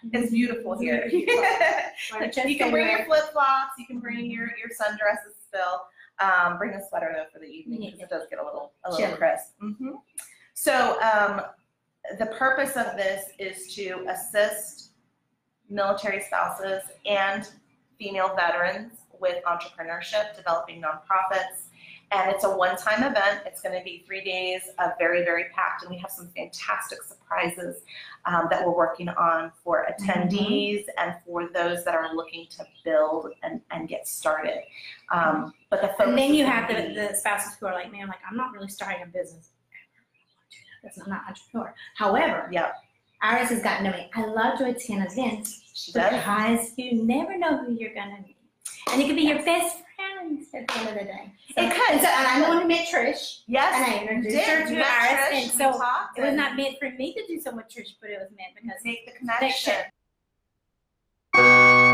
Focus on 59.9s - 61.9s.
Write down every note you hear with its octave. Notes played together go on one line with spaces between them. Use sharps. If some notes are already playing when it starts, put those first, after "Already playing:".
B2 G4 C#6